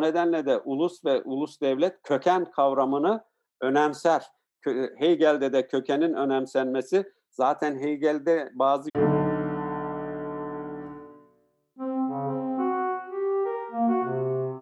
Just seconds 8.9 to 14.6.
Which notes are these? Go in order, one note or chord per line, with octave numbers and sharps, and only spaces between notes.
B1 D3
C4
C#3
C4
F#4
G4
A#4
A#3
F#4
C3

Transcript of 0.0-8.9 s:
nedenle de ulus ve ulus devlet köken kavramını önemser. Hegel'de de kökenin önemsenmesi zaten Hegel'de bazı